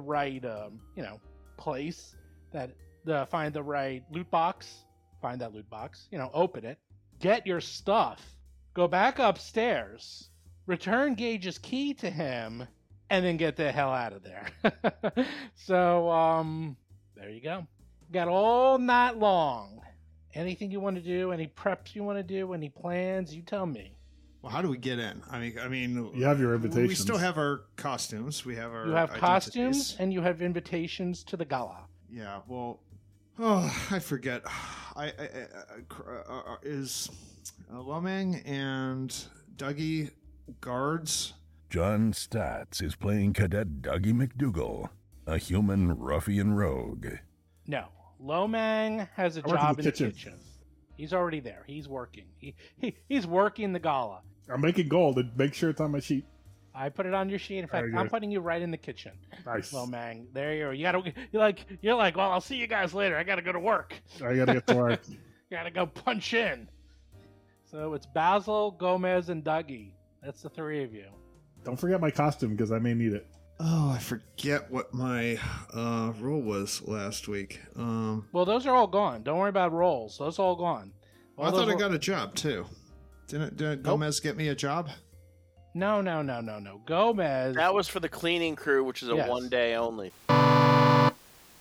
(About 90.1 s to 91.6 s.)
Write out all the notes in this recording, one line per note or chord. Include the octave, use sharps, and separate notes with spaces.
B2 D3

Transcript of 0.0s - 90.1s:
right um, you know place that the find the right loot box. Find that loot box. You know, open it. Get your stuff. Go back upstairs. Return Gage's key to him, and then get the hell out of there. so, um, there you go. Got all night long. Anything you want to do? Any preps you want to do? Any plans? You tell me. Well, how do we get in? I mean, I mean, You have your invitations. We still have our costumes. We have our. You have identities. costumes and you have invitations to the gala. Yeah. Well, oh, I forget. I, I, I, I cr- uh, uh, is uh, Lomang and Dougie guards. John Statz is playing Cadet Dougie McDougal, a human ruffian rogue. No, Lomang has a I work in job the in the kitchen. kitchen. He's already there. He's working. He, he he's working the gala. I'm making gold. and Make sure it's on my sheet. I put it on your sheet. In fact, I'm putting you right in the kitchen. Nice. Lomang, there you are. You gotta. You're like. You're like. Well, I'll see you guys later. I gotta go to work. I gotta get to work. Gotta go punch in. So it's Basil, Gomez, and Dougie. That's the three of you. Don't forget my costume because I may need it. Oh, I forget what my uh, rule was last week. Um, Well, those are all gone. Don't worry about rolls. Those are all gone. All I thought those I ro- got a job too. Didn't, didn't Gomez get me a job? No, no, no, no, no. Gomez. That was for the cleaning crew, which is a Yes. one day only